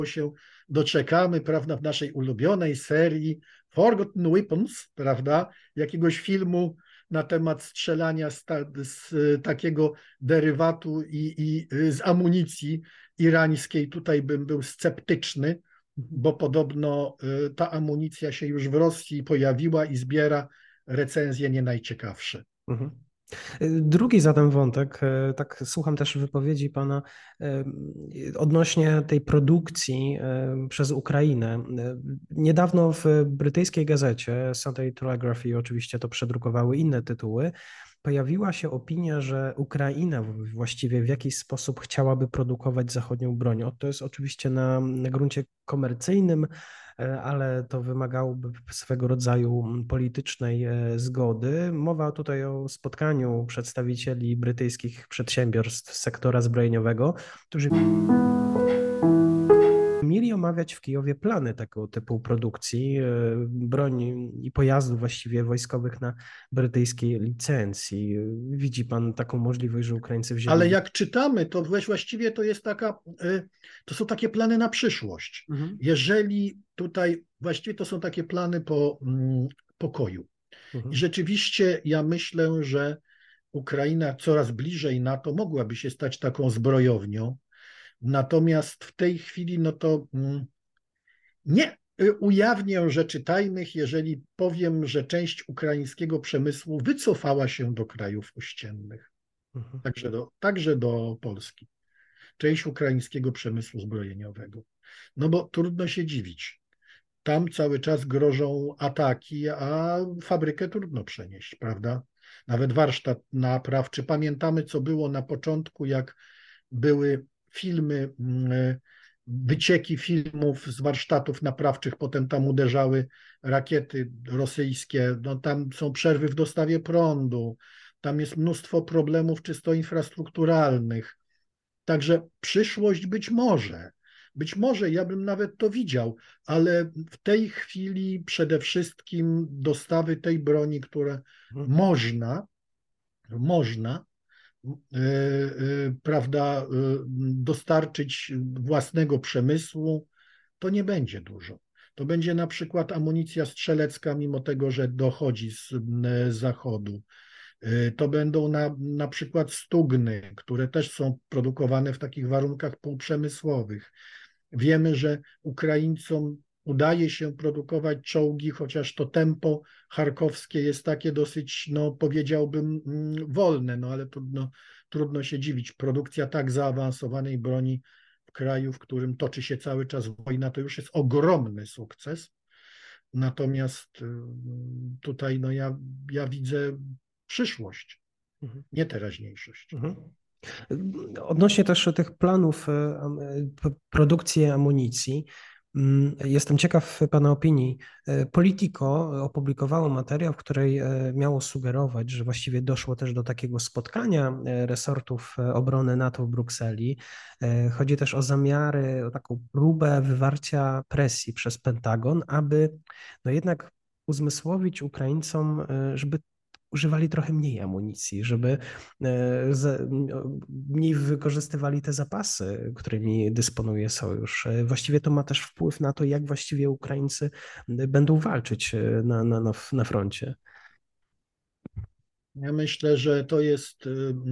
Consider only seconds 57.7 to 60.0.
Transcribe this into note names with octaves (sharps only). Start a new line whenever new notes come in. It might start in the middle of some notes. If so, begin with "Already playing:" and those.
Already playing: G#2 E3
B3
B4
E3
G#4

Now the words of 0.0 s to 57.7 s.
się doczekamy, prawda, w naszej ulubionej serii Forgotten Weapons, prawda, jakiegoś filmu na temat strzelania z, ta, z takiego derywatu i, i z amunicji irańskiej. Tutaj bym był sceptyczny, bo podobno ta amunicja się już w Rosji pojawiła i zbiera recenzje nie najciekawsze. Mhm. Drugi zatem wątek, e, tak słucham też wypowiedzi pana e, odnośnie tej produkcji e, przez Ukrainę. Niedawno w brytyjskiej gazecie Sunday Telegraphy, oczywiście to przedrukowały inne tytuły, pojawiła się opinia, że Ukraina właściwie w jakiś sposób chciałaby produkować zachodnią broń. To jest oczywiście na, na gruncie komercyjnym, ale to wymagałoby swego rodzaju politycznej e, zgody. Mowa tutaj o spotkaniu przedstawicieli brytyjskich przedsiębiorstw sektora zbrojeniowego, którzy